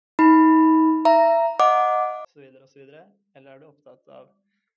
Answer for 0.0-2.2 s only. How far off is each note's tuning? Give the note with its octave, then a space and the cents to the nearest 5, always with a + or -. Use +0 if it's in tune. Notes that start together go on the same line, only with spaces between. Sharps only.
D#4 +30 B5 +0
E5 +25 A#5 +0
D#5 +0 F#5 -15 D6 +0